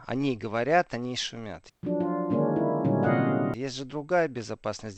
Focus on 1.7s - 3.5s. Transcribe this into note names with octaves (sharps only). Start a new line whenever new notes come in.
F3 F#3 D4
F4
D3 D#3 G#3 A#3 C#4 D4
E4
A#2 D3 F#3 G3 C#4 D#4
C3 F4 D#5 F5 F#5